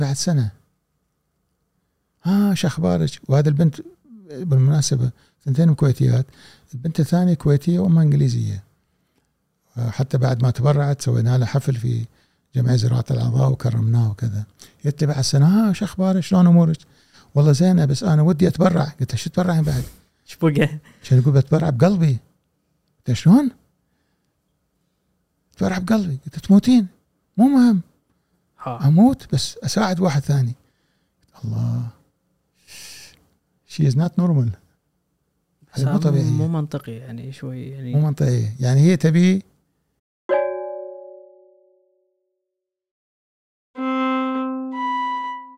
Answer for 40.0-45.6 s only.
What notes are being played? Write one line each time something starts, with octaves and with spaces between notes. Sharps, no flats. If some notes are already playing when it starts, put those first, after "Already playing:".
F#4 C#5 D5 G#5
C4
B5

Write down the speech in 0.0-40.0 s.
بعد سنة. ها شو أخبارك؟ وهذا البنت بالمناسبة ثنتين كويتيات البنت الثانية كويتية وأمها إنجليزية. حتى بعد ما تبرعت سوينا لها حفل في جمعية زراعة الأعضاء وكرمناه وكذا. قلت لي بعد سنة ها شو أخبارك؟ شلون أمورك؟ والله زينة بس أنا ودي أتبرع. قلت لها شو تبرعين بعد؟ إيش بقى؟ عشان يقول بتبرع بقلبي؟ قلت شلون؟ تبرع بقلبي. قلت تموتين. مو مهم. ها. أموت بس أساعد واحد ثاني. الله. she is not normal مو طبيعي. مو منطقي يعني شوي يعني مو منطقيه يعني هي تبي